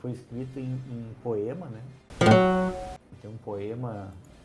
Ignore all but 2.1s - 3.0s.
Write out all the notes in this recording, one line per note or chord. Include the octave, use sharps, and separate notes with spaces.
F3
A2
F#3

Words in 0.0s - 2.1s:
Foi escrito em, em poema, né?